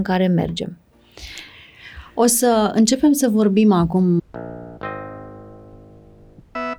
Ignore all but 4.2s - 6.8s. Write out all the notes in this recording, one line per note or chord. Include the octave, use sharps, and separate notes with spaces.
A#1
G#1 C4 D#5
B3 E5